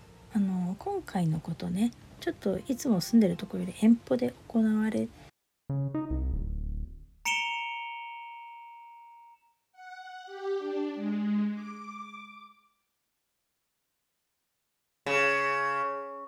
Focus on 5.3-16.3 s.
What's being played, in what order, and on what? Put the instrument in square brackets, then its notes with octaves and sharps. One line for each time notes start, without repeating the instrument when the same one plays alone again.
[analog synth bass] C#3
D#4
C2
D1
[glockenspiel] A#5 C#7 D7 E7 F7 G7
[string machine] F#5
G4
D4
G#3
D6
[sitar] C#3